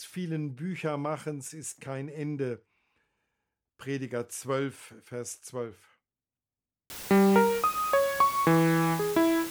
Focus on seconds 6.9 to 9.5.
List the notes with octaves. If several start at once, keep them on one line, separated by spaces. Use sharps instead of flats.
G3
A#4
D#6
C#5
C#6
E3
G#4
E4